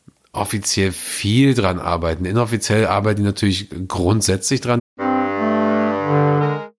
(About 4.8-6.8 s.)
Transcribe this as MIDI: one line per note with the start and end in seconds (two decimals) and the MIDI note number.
5.00 6.39 43
5.00 5.25 60
5.38 5.92 57
6.01 6.54 50
6.41 6.64 56
6.41 6.64 70